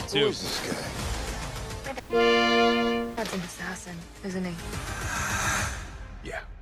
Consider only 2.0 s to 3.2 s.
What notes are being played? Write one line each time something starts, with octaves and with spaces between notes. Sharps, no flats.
A#3 F4 A#4 D5 F5